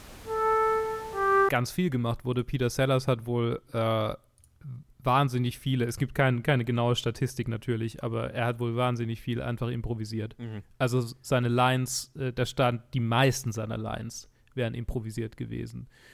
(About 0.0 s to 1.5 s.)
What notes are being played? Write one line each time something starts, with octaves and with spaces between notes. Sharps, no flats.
A4
G4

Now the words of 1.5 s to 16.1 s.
ganz viel gemacht wurde. Peter Sellers hat wohl äh, wahnsinnig viele, es gibt kein, keine genaue Statistik natürlich, aber er hat wohl wahnsinnig viel einfach improvisiert. Mhm. Also seine Lines, äh, da stand, die meisten seiner Lines wären improvisiert gewesen.